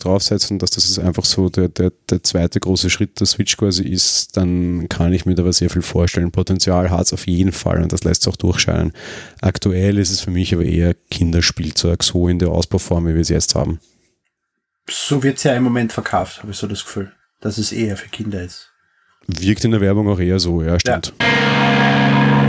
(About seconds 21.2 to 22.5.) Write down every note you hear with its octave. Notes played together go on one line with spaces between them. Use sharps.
C#2 A#3